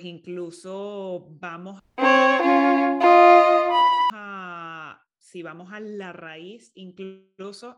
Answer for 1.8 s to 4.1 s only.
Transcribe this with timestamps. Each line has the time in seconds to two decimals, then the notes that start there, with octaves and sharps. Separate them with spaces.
1.99 C4 C#5
2.43 C#4 F4
3.01 F4 D#5
3.72 B5